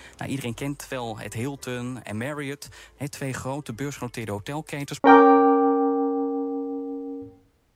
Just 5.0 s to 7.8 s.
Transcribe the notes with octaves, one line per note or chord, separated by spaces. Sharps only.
C#4 A#4 G5 D6